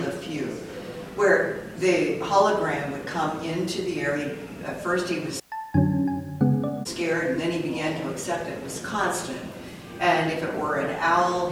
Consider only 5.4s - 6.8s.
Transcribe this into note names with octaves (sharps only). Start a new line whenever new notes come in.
A5
F#2 D3 F#3 C#4 G#5
G#5
C#3 G#3 B3 F#5
D5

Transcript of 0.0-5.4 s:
the few, where the hologram would come into the area. At first he was